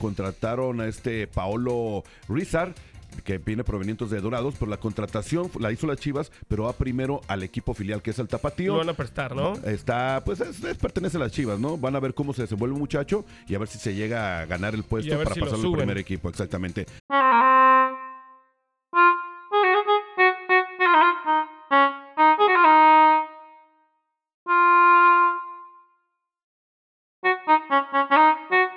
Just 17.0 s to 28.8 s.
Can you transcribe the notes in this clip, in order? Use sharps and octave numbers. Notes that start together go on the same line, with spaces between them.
C#4
C4
A#3
C4
F4
G#4
F#4
G#4
G#4
F#4
F#4
F#4
F4
D#4
F4
D#4
C#4
D#4
G#4
F#4
F4
D#4
F4
F#4
D#4
C#4
C#4
C#4
D#4
F#4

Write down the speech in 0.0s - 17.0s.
Contrataron a este Paolo Rizar que viene provenientes de Dorados, pero la contratación la hizo las Chivas, pero va primero al equipo filial que es el Tapatío. Lo van a prestar, ¿no? Está, pues es- es- pertenece a las Chivas, ¿no? Van a ver cómo se desenvuelve el muchacho y a ver si se llega a ganar el puesto para si pasar al primer equipo, exactamente.